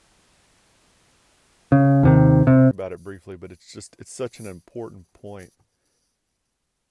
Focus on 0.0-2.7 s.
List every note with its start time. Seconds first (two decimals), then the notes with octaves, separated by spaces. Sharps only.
1.72 C#3
2.03 D#2 C3 D#3
2.47 C3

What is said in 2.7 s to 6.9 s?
about it briefly, but it's just, it's such an important point